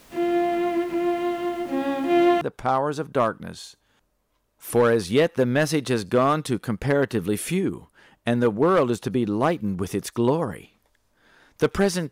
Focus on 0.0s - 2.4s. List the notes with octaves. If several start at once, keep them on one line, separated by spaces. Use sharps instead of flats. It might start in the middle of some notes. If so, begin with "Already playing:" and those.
F4
F4
C#4
F4